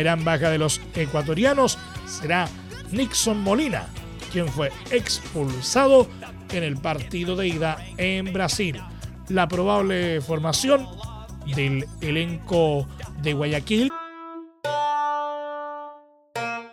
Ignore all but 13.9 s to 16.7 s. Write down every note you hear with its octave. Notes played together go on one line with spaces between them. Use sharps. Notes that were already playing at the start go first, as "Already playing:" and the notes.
Already playing: E4
D4
A#3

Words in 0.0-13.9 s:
gran baja de los ecuatorianos será Nixon Molina, quien fue expulsado en el partido de ida en Brasil. La probable formación del elenco de Guayaquil,